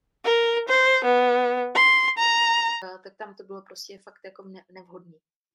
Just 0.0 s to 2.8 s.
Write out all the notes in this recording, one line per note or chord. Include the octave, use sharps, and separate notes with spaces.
A#4
C5
B3
C6
A#5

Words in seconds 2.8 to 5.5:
tak tam to bylo prostě fakt jako ne, nevhodný.